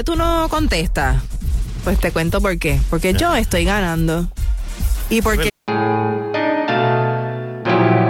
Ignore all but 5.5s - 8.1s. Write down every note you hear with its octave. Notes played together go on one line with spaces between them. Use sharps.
A2 G#4
D4 D#4 D#5
B2 A3 F5 A5
A#2 F3 F#3 B3 E4 G4